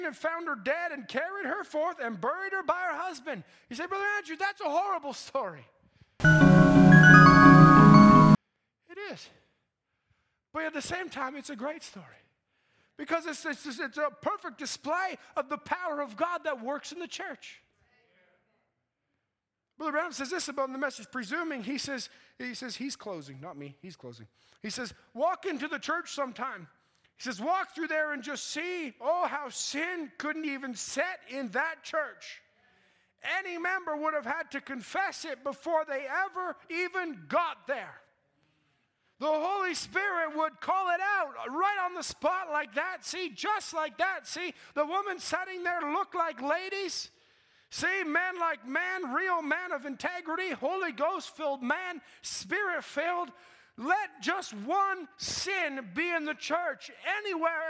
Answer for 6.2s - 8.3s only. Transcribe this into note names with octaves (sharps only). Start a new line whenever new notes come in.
D#3 F#6
F#3 C#4
D#3
F#3 C#4
D#3 G#6
F#6
F#3 C#4 D#6
D#3 C#6
F#3 C#4
D#3
G#3 B3
D#3 C#6
G#3 B3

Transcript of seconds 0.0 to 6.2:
and found her dead and carried her forth and buried her by her husband. He said, Brother Andrew, that's a horrible story.